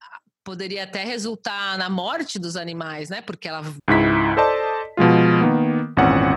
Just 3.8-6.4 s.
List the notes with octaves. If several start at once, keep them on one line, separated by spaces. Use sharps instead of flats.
C#2 G#2 E4 B6
A4 C5 D5 D#5 A5
B2 F3 G#3 F4
D#3 A#3 B3
G#1 E2 A#2 C4 C#4 F#5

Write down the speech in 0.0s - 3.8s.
poderia até resultar na morte dos animais, né? Porque ela